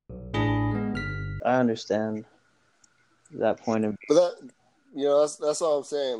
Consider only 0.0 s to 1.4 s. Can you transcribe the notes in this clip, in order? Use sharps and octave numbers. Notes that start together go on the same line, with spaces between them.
B1
A1 A2 D4 G#4 B5 A#6
G#3 B3
G1 F6 B6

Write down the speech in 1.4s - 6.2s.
I understand that point of view. But that, you know, that's that's all I'm saying.